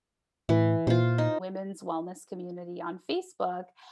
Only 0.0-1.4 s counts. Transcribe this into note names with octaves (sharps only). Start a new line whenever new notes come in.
A2 E3
A#2 F4 C5
D#4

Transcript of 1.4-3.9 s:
Women's Wellness Community on Facebook.